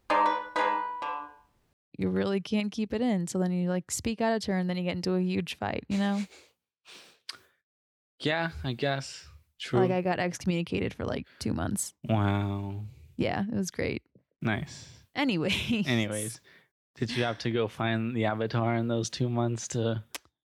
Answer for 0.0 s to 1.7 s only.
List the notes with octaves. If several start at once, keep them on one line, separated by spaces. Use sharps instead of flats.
D3 G#3 D#4 D5
B4
D3 G#3 D#4 B4
D3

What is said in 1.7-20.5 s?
you really can't keep it in. So then you like speak out of turn then you get into a huge fight you know? Yeah, I guess. True. like i got excommunicated for like two months. Wow, yeah it was great. Nice. Anyways. Anyways, did you have to go find the avatar in those two months to